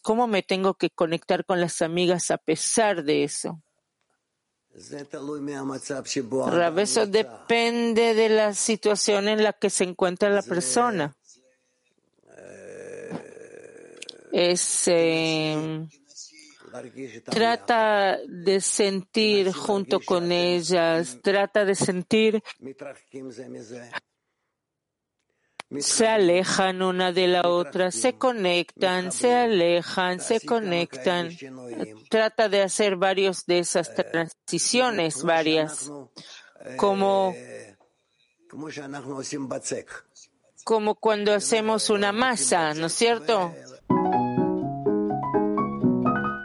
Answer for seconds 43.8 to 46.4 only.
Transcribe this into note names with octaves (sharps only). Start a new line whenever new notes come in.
F#3 D#4 B5
G#5
F#5
B2 G#5
F#3 D#4
C#3
G#3 D#4
C#3 F#5
B5
G#3 D#4 G#5
C#2 C#6
B2 F#3 B3
C#2 D#6
F#6
D#6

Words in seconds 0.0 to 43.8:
¿Cómo me tengo que conectar con las amigas a pesar de eso? Eso depende de la situación en la que se encuentra la persona. Es eh, Trata de sentir junto con ellas, trata de sentir se alejan una de la otra, se conectan, se alejan, se conectan. Trata de hacer varios de esas transiciones, varias, como, como cuando hacemos una masa, ¿no es cierto?